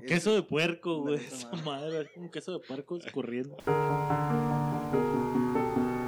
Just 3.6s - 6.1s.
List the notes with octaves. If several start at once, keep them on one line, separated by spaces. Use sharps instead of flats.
D3 G#4 A#4
D3
D3
A#3
D3
D3
B2 G#4 A#4
B2
B2
B2 G4 A4
B2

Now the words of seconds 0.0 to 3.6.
es- Queso de puerco, güey. Esa madre, es como queso de puerco escurriendo.